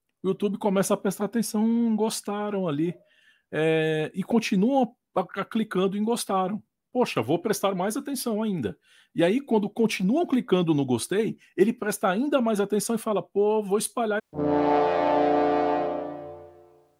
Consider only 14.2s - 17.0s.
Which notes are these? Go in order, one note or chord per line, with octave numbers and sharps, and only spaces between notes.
F2 D3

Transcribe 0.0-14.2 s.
o YouTube começa a prestar atenção, gostaram ali, é, e continuam clicando em gostaram poxa, vou prestar mais atenção ainda. E aí, quando continuam clicando no gostei, ele presta ainda mais atenção e fala: pô, vou espalhar